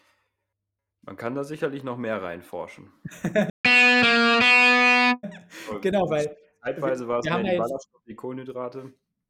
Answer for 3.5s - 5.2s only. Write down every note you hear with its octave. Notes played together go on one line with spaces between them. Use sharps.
B3
A#3
B3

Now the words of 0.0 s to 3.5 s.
Man kann da sicherlich noch mehr reinforschen.